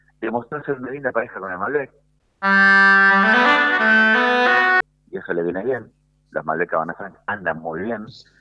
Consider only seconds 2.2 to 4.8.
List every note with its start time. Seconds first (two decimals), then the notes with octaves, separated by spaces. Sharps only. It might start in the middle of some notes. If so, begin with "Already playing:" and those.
2.43 G3
3.12 G3
3.23 A3
3.34 B3
3.46 D4
3.71 F#4
3.79 A3
4.14 B3
4.47 F#4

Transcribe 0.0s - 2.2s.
Demostró ser una linda pareja con el Malbec